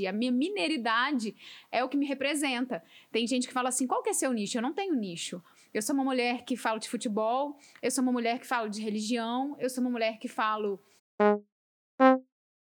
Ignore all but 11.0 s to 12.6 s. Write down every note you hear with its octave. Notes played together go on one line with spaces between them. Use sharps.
G#3
C4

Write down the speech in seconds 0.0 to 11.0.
E a minha mineiridade é o que me representa. Tem gente que fala assim: qual que é seu nicho? Eu não tenho nicho. Eu sou uma mulher que falo de futebol, eu sou uma mulher que falo de religião, eu sou uma mulher que falo